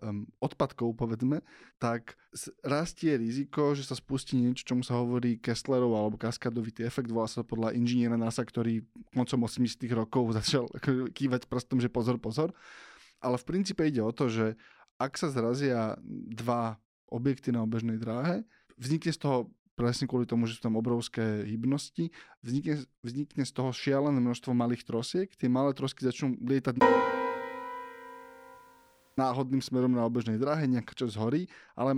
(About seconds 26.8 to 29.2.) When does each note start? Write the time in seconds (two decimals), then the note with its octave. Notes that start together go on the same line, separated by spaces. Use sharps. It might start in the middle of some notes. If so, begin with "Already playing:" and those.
26.81 C4 A#4 B4 B5